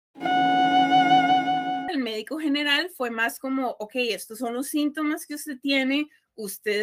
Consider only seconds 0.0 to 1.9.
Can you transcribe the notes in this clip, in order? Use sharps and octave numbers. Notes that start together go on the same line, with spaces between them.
C#4 F#5